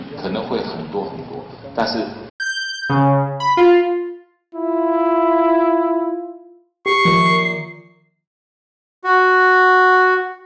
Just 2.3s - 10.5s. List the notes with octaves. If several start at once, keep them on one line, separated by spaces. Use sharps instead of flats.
G6
C#3
B5
F4
E4 F4
G4 C#6 C7
F#2 A#2 D#3 F3
F#4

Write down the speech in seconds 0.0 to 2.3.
可能会很多很多，但是